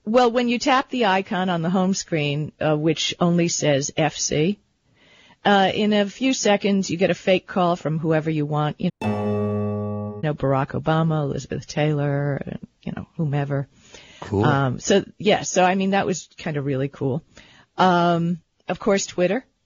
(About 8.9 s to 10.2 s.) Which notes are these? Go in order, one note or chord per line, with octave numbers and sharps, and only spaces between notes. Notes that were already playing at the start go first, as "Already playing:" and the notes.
G#2 A5